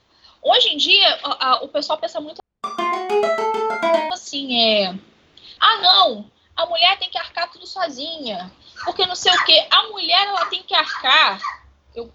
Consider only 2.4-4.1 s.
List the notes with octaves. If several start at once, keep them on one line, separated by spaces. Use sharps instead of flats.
D6
F4
F#4
G#4
E5
A4
A4
F5
E4
D#4